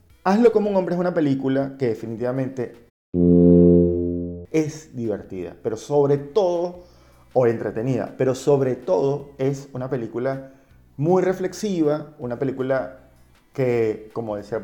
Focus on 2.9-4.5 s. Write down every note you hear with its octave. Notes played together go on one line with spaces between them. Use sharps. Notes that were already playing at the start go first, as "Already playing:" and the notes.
F2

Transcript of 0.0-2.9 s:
Hazlo como un hombre es una película que definitivamente